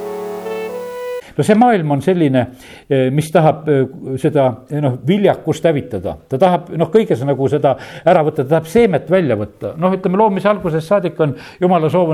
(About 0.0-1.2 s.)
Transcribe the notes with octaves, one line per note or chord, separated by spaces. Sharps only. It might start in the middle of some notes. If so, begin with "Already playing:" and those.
Already playing: A2 F#3 A3 G#4
A4
B4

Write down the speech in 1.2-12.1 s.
no see maailm on selline, mis tahab seda noh, viljakust hävitada, ta tahab noh, kõiges nagu seda ära võtta, ta tahab seemet välja võtta, noh, ütleme loomise algusest saadik on jumala soov